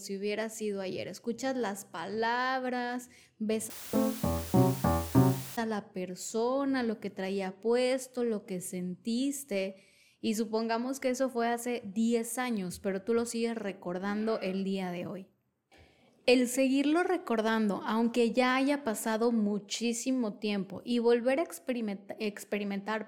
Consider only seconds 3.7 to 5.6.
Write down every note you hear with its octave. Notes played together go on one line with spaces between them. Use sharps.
A3 C4
E2
C3 F#3
E2
C3 F#3